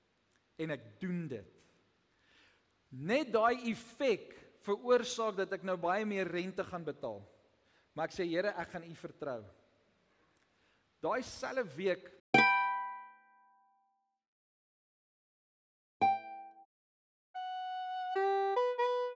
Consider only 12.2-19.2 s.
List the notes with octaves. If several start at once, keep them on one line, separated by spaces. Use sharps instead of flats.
G5 B5
G5
F#5
G4
B4
B4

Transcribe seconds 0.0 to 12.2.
En ek doen dit. Net daai effek veroorsaak dat ek nou baie meer rente gaan betaal. Maar ek sê Here, ek gaan U vertrou. Daai selfe week